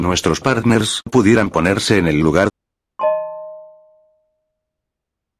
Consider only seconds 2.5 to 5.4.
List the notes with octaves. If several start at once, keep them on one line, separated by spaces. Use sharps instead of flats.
D#5 A5 C6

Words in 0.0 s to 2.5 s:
nuestros partners pudieran ponerse en el lugar